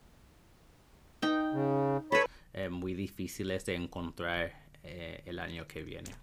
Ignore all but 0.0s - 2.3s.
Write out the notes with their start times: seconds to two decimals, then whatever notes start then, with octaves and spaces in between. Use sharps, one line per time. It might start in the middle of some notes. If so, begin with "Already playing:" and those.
1.22 D#4 G5
1.53 C#3
2.12 A4 B4 C#5 B5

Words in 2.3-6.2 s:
eh, muy difíciles de encontrar eh, el año que viene.